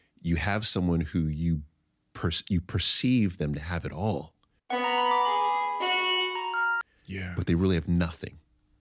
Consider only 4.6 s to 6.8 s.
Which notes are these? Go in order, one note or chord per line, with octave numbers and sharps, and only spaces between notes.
B3 F#5
A#5
B5
D6
G#4 B5
F#4
A#5
F6